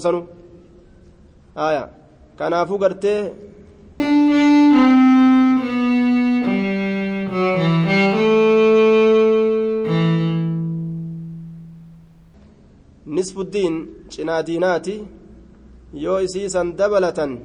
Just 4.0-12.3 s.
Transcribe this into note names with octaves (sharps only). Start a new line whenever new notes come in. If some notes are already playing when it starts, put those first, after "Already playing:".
Already playing: D4
D4
C4
B3
G3
F#3
E3
G3
A3
E3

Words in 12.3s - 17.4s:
nisfuddiin cinaa diinaati yoo isiisan dabalatan